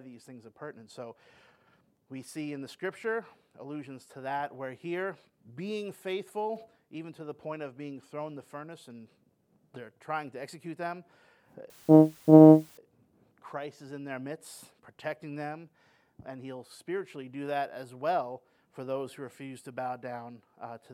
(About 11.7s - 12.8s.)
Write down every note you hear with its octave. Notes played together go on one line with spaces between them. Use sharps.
D#3
D#3